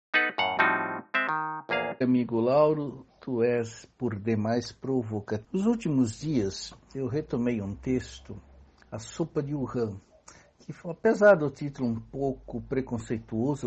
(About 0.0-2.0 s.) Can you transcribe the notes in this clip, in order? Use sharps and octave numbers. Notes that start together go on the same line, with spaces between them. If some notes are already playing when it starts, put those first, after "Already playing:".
B3 D#4 A4 B4 F#5
F#2 A2 F5 F#5
A2 F3 G3 C4 D#4 F#4
G#3 C4 E5
D#3
A#1 E2 A#3 G#4 F5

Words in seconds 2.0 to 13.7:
amigo Lauro, tu és por demais provocativo. Nos últimos dias, eu retomei um texto, A Sopa de Wuhan, que, apesar do título um pouco preconceituoso,